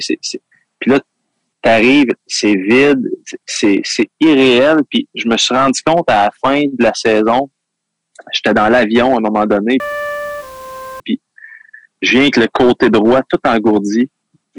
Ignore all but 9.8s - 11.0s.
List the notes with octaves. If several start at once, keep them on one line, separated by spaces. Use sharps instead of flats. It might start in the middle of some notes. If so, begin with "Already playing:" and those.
Already playing: D5
C5